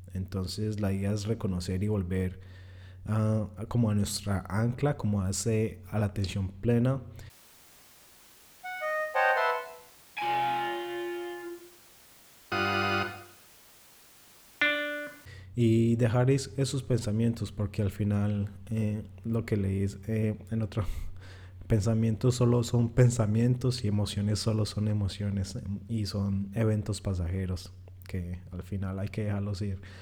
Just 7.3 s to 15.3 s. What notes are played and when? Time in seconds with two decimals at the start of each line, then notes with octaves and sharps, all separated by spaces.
8.64 F#5
8.82 D#5
9.15 C5 C#5 D#5 F#5 G5 A5
9.36 B4 E5 F#5 A5 C6
10.18 F4 G#5
12.52 G2 F4 F#5 D#6
14.61 D4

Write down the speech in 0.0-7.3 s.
Entonces la idea es reconocer y volver a, como a nuestra ancla, como a, a la atención plena